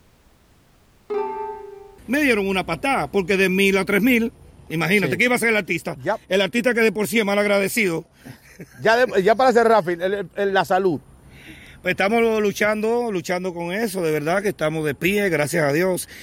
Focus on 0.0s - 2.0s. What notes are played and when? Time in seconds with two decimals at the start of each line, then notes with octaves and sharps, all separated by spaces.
1.10 G#4
1.14 G4
1.18 A5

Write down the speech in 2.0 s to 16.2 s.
Me dieron una patada, porque de mil a tres mil, imagínate, ¿qué iba a ser el artista? El artista que de por sí es mal agradecido. Ya, ya para ser Rafi, la salud. Pues estamos luchando, luchando con eso, de verdad que estamos de pie, gracias a Dios,